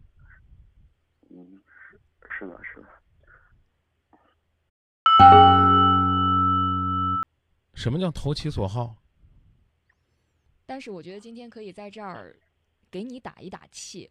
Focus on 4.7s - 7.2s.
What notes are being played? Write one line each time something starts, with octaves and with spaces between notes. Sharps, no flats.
E6
F#2 G5
G#4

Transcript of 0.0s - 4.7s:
嗯，是是的，是的。